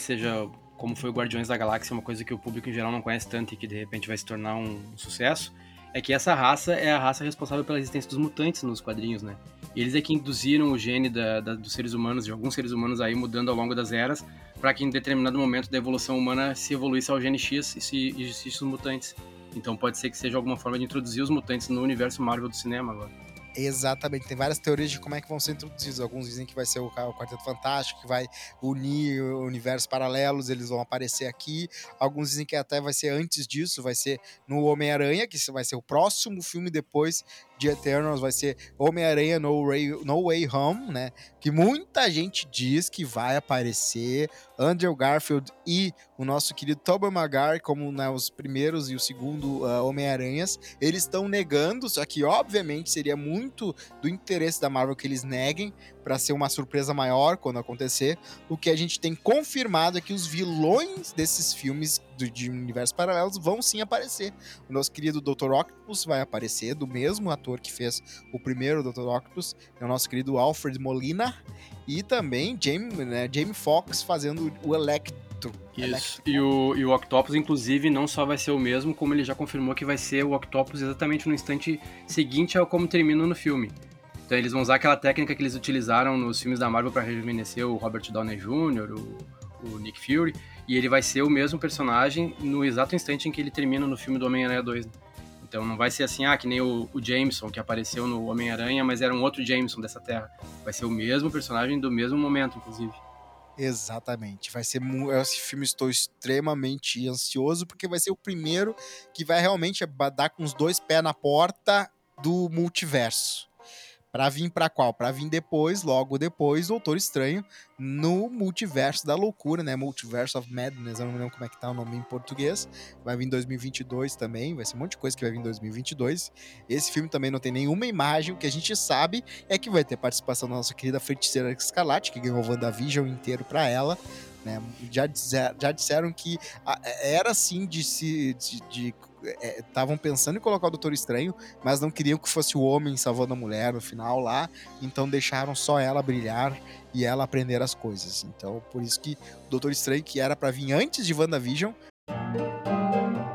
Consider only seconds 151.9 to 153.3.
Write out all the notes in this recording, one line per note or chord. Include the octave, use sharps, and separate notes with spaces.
A#2 F#3 D4
D4 A#4
G3 G#3 F4
G3 A#3 C5
B2 D4